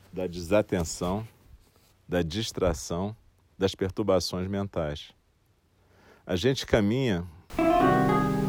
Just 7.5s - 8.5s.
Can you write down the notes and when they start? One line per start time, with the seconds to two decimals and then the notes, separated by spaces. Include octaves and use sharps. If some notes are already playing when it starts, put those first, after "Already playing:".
7.59 E4
7.70 F4
7.80 C3 D#3 G3 F#4
8.09 G#4